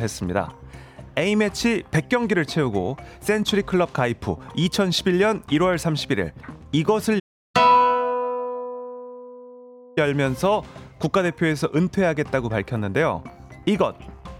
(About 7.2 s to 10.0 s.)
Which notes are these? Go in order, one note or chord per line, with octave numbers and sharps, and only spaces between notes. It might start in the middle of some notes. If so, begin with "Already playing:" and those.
B3 E5